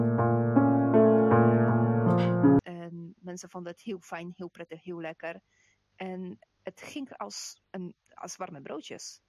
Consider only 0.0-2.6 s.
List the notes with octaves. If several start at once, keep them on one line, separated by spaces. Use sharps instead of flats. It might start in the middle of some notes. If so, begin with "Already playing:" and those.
Already playing: A#2 A3
A#2
C#4
A3
A#2
A#2
F3
C#3